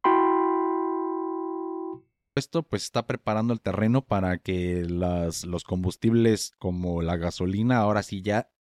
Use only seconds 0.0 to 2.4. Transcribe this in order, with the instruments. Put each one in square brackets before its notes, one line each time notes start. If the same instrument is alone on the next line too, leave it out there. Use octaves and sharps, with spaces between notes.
[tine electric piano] E4 F#4 G5 B5 C6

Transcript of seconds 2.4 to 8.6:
esto pues está preparando el terreno para que las, los combustibles como la gasolina ahora sí ya